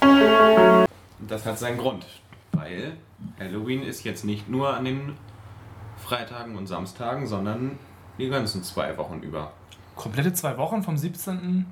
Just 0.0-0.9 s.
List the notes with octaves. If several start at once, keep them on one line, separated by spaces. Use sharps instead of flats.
C#4
A3
A3
F#3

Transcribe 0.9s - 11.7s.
Das hat seinen Grund. Weil Halloween ist jetzt nicht nur an den Freitagen und Samstagen, sondern die ganzen zwei Wochen über. Komplette zwei Wochen vom 17.